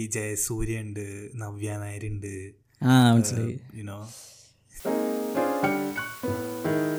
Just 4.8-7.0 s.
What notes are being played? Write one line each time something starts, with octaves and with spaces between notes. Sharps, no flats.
G#3 A#3 C4 D#4 G#4
C#4 D4 F4 G#4 C5 D5
D3 G3 D5 G5 F6 C#7
C#6 F#6 C#7
A2 B3
D#3 G#3 E4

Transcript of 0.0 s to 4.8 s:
ജയസൂര്യ ഉണ്ട് നവ്യ നായരുണ്ട് യുനോ